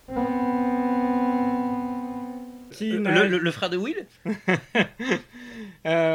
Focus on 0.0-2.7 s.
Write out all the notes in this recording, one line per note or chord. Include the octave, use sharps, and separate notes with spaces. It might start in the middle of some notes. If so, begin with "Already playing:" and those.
B3 C4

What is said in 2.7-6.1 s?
qui le, le, frère de Will euh,